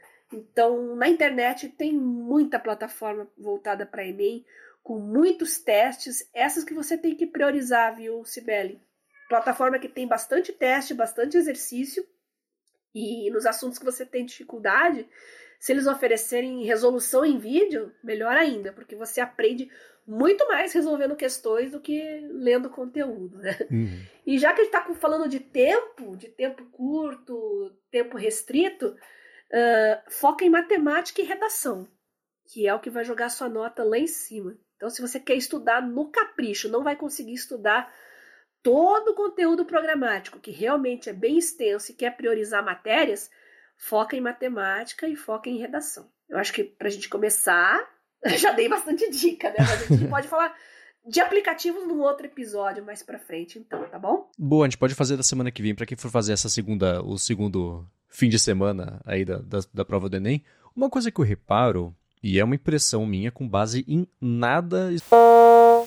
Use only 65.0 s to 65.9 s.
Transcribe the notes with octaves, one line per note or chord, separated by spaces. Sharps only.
A#3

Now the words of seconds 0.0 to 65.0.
Então, na internet tem muita plataforma voltada para Enem, com muitos testes, essas que você tem que priorizar, viu, Sibeli? plataforma que tem bastante teste, bastante exercício, e nos assuntos que você tem dificuldade, se eles oferecerem resolução em vídeo, melhor ainda, porque você aprende muito mais resolvendo questões do que lendo conteúdo. Né? Uhum. E já que a gente está falando de tempo, de tempo curto, tempo restrito, uh, foca em matemática e redação, que é o que vai jogar sua nota lá em cima. Então, se você quer estudar no capricho, não vai conseguir estudar todo o conteúdo programático, que realmente é bem extenso e quer priorizar matérias, foca em matemática e foca em redação. Eu acho que para a gente começar, já dei bastante dica, né? Mas a gente pode falar de aplicativos num outro episódio mais para frente, então, tá bom? Boa, a gente pode fazer da semana que vem para quem for fazer essa segunda, o segundo fim de semana aí da, da, da prova do Enem. Uma coisa que eu reparo, e é uma impressão minha com base em nada e